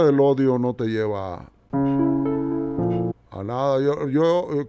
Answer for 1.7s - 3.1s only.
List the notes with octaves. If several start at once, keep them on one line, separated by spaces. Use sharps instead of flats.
C#3 C#4
E4
A4
E4
A#2 F3